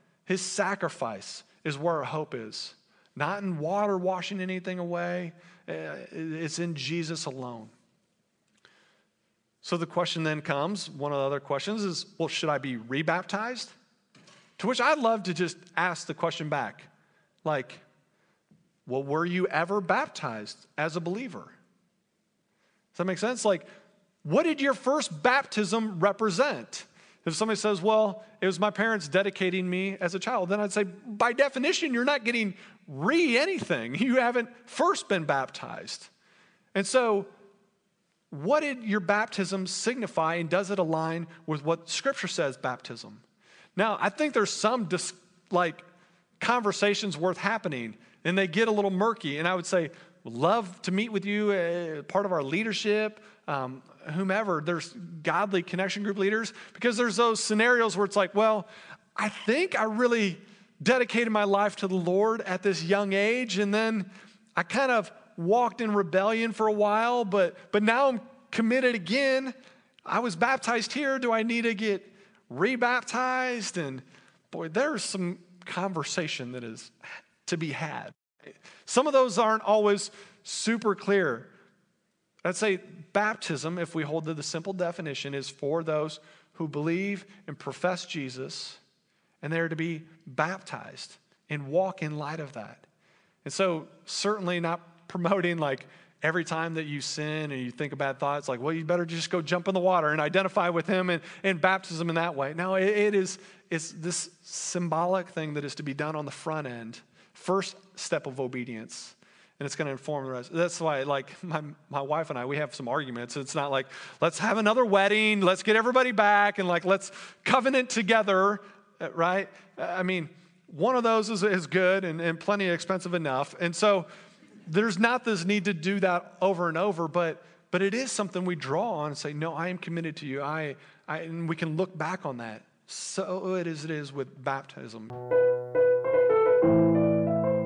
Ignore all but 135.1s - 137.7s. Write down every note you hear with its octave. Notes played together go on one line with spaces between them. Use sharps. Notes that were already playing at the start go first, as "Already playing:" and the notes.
Already playing: B2
B4
B4
C5
B4
A4
B4
A2 E3 C5
D5
E5
C5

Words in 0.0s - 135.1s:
his sacrifice is where our hope is. Not in water washing anything away, uh, it's in Jesus alone. So the question then comes one of the other questions is well, should I be rebaptized? To which I'd love to just ask the question back like, well, were you ever baptized as a believer? Does that make sense? Like, what did your first baptism represent? If somebody says, well, it was my parents dedicating me as a child, then I'd say, by definition, you're not getting re anything. You haven't first been baptized. And so, what did your baptism signify, and does it align with what Scripture says baptism? Now, I think there's some dis- like conversations worth happening, and they get a little murky. And I would say, love to meet with you, uh, part of our leadership, um, whomever. There's godly connection group leaders because there's those scenarios where it's like, well, I think I really dedicated my life to the Lord at this young age, and then I kind of walked in rebellion for a while, but but now I'm committed again. I was baptized here. Do I need to get rebaptized? And boy, there's some conversation that is to be had. Some of those aren't always super clear. I'd say baptism, if we hold to the simple definition, is for those who believe and profess Jesus, and they're to be baptized and walk in light of that. And so, certainly not promoting like every time that you sin and you think a bad thought, it's like, well, you better just go jump in the water and identify with him and, and baptism in that way. No, it, it is it's this symbolic thing that is to be done on the front end, first step of obedience. And it's going to inform the rest. That's why, like, my, my wife and I, we have some arguments. It's not like, let's have another wedding, let's get everybody back, and like, let's covenant together, uh, right? I mean, one of those is, is good and, and plenty expensive enough. And so, there's not this need to do that over and over, but, but it is something we draw on and say, no, I am committed to you. I, I, and we can look back on that. So it is, it is with baptism.